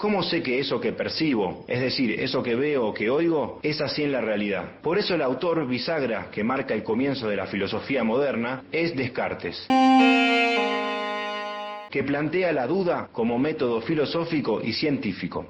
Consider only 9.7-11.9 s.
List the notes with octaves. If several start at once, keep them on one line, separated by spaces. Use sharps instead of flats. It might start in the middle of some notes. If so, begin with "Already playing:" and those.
Already playing: C4
A#3
G#3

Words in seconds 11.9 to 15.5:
que plantea la duda como método filosófico y científico.